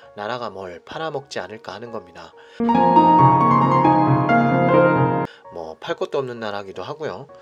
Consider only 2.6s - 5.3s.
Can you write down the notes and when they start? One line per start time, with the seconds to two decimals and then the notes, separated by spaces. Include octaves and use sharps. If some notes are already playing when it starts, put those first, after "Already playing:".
Already playing: A#3
2.69 A#5
2.75 F3 G#5
2.96 D#4 A#5
3.19 C#3 C#6
3.41 A#3 C#6
3.51 C6
3.61 F3 A#5
3.71 C6
3.84 D#4 G#5
4.07 C#3
4.29 A#3 F5
4.51 F3
4.69 C5
4.73 D#4 A#4
4.96 C#3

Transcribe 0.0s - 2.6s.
나라가 뭘 팔아먹지 않을까 하는 겁니다.